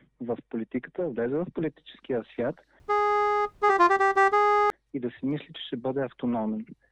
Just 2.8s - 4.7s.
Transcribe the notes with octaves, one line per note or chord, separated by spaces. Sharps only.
G#4
G#4
G4
F4
G4
G4
G4
G#4